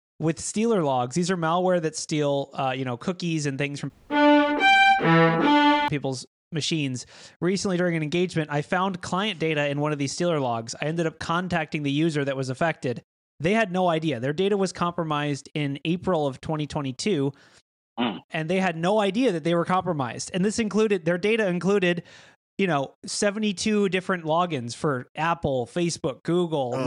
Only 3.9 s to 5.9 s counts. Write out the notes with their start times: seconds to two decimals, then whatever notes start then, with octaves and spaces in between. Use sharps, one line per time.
4.12 D4
4.60 G5
5.02 E3
5.42 D4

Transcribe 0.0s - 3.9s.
with Stealer logs, these are malware that steal, uh, you know, cookies and things from